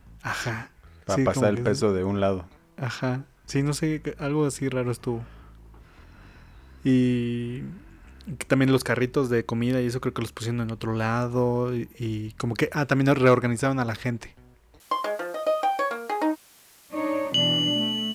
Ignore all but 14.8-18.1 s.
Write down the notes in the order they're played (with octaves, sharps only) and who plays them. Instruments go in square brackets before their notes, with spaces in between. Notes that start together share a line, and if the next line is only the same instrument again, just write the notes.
[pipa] C6
G#3
F3
D#5
D#5
G5
C#5
A#3
G#4
D#4
[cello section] D4 D#4 C#5
[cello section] B2 E3 D4 [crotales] F#7
[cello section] A3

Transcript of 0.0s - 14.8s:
Ajá. Para Sí, pasar el peso de un lado. Ajá. Sí, no sé, algo así raro estuvo. Y que también los carritos de comida y eso creo que los pusieron en otro lado. Y, y como que, ah, también reorganizaron a la gente